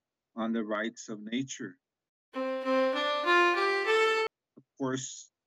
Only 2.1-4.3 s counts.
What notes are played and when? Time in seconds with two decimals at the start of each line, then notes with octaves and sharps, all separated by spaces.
2.33 C4
2.64 C4
2.94 D4
3.25 F4
3.55 G4
3.85 A4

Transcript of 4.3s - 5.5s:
Of course,